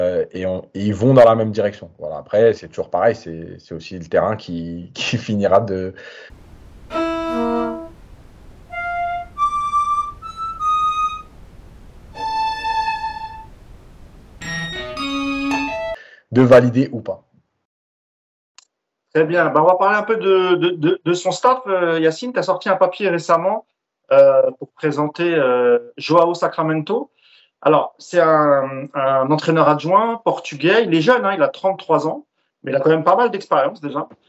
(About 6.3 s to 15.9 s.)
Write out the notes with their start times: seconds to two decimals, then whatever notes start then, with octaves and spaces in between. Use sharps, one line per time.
6.91 E4
7.28 A#3
8.70 F5
9.37 D6
10.22 E6
10.60 D#6
12.16 A5
14.42 E3 A#6
14.73 F#4 D#5
14.97 C#4 D#6
15.51 A5
15.68 E5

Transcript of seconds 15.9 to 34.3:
valider ou pas. Très bien. Ben, on va parler un peu de, de, de son staff. Yacine, tu as sorti un papier récemment pour présenter Joao Sacramento. Alors, c'est un, un, entraîneur adjoint portugais. Il est jeune, hein, il a 33 ans, mais il a quand même pas mal d'expérience déjà.